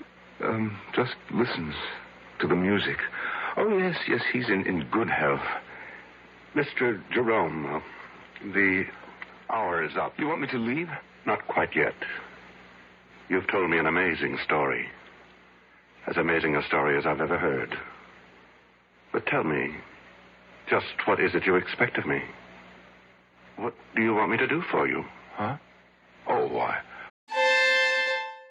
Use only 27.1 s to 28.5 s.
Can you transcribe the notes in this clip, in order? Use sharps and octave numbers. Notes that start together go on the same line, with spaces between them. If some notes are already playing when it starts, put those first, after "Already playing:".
C5 A5